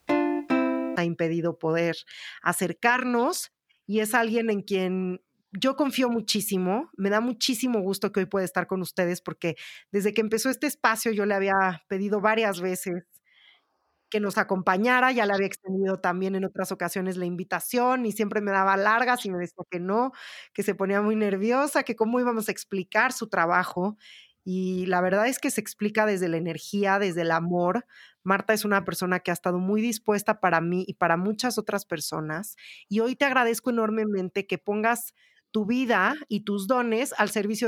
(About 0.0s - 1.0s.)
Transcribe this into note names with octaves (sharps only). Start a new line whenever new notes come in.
D4 F4
C4 E4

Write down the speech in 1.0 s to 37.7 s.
ha impedido poder acercarnos y es alguien en quien yo confío muchísimo, me da muchísimo gusto que hoy pueda estar con ustedes porque desde que empezó este espacio yo le había pedido varias veces que nos acompañara, ya le había extendido también en otras ocasiones la invitación y siempre me daba largas y me decía que no, que se ponía muy nerviosa, que cómo íbamos a explicar su trabajo. Y la verdad es que se explica desde la energía, desde el amor. Marta es una persona que ha estado muy dispuesta para mí y para muchas otras personas. Y hoy te agradezco enormemente que pongas tu vida y tus dones al servicio